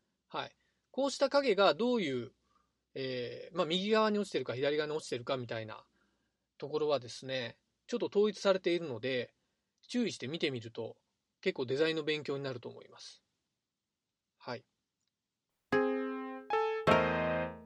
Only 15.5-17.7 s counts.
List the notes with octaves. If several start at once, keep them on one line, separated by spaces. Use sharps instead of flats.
C4 G#4
A4 G#5
E2 A3 A#4 C5 D#5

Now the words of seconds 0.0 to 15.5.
はい。こうした影がどういう、えー、まあ、右側に落ちてるか左側に落ちてるかみたいなところはですね、ちょっと統一されているので、注意して見てみると結構デザインの勉強になると思います。はい。